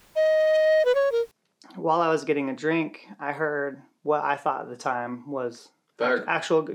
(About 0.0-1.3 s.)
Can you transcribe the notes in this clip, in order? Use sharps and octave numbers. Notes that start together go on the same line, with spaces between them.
D#5
B4
C#5
A#4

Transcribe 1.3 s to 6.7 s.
While I was getting a drink, I heard what I thought at the time was Fire. actual.